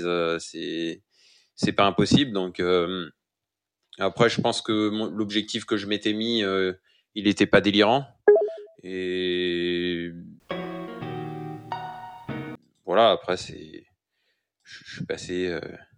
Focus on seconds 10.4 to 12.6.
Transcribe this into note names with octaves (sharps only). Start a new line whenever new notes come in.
F3 E4 F#4 C#5
A#3
A#2 D#3 F#4 G4
F#5 A#5
C#3 A3 B3 D#4 A#4